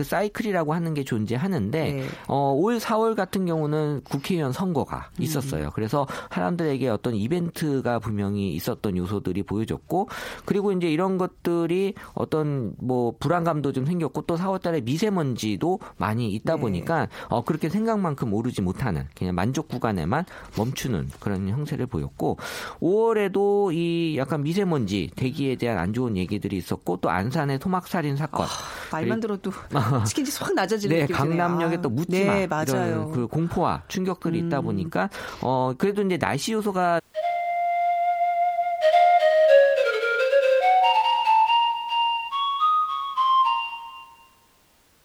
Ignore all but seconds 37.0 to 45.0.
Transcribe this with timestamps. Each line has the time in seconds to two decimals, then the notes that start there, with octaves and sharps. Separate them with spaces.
37.14 D#5
37.21 F5
38.80 D#5
38.92 F5
39.19 D#5
39.48 C#5
39.76 C5
39.84 A#4
39.92 A4
40.00 A#4
40.18 C5
40.30 C#5
40.41 C5
40.61 F#5
40.82 A#5
40.93 A5
41.03 A#5
41.24 A5
41.46 A#5
41.89 A#5
42.31 C#6
42.59 D#6
42.88 C#6
43.16 C6
43.44 A#5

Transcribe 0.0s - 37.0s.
사이클이라고 하는 게 존재하는데 네. 어, 올 4월 같은 경우는 국회의원 선거가 음. 있었어요. 그래서 사람들에게 어떤 이벤트가 분명히 있었던 요소들이 보여졌고 그리고 이제 이런 것들이 어떤 뭐 불안감도 좀 생겼고 또 4월 달에 미세먼지도 많이 있다 네. 보니까 어 그렇게 생각만큼 오르지 못하는 그냥 만족 구간에만 멈추는 그런 형세를 보였고 5월에도 이 약간 미세먼지 대기에 대한 안 좋은 얘기들이 있었고 또 안산의 토막살인 사건 말만 들어도 치킨지 확 낮아지는 네. 강남역에 아, 또 묻지마 네, 맞아요. 음. 그 공포와 충격들이 있다 보니까 어 그래도 이제 날씨 요소가